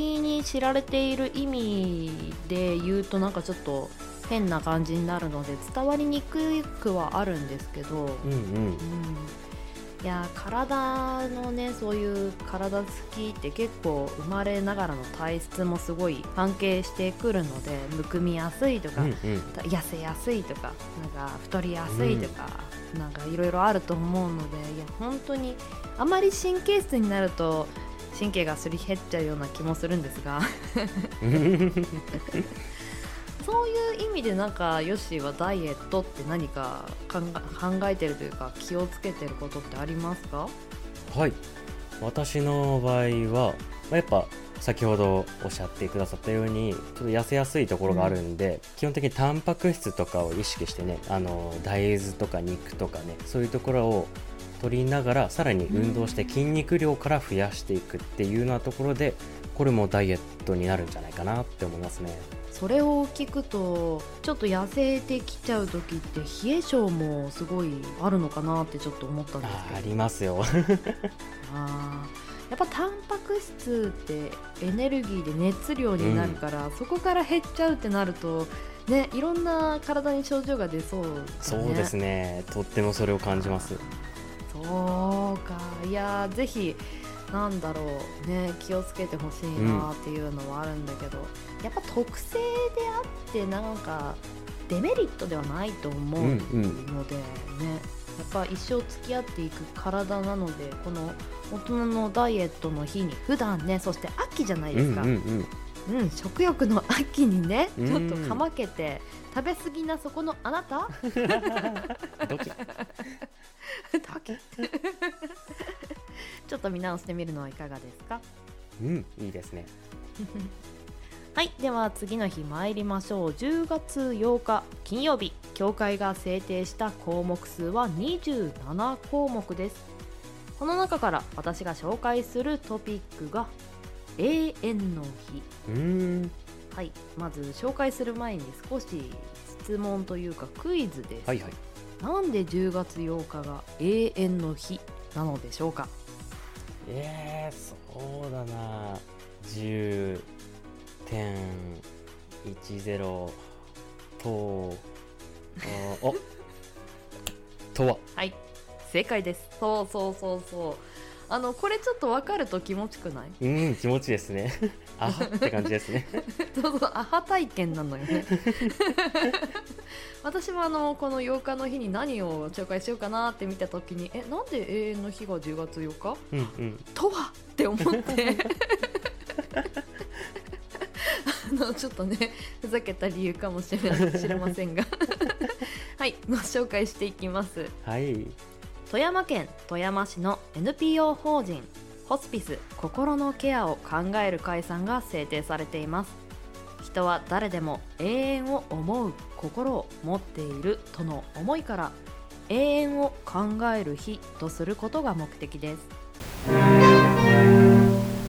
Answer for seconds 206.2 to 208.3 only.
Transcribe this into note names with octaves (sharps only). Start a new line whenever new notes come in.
C3 D#3 G3
C5
A#2 G3 A#4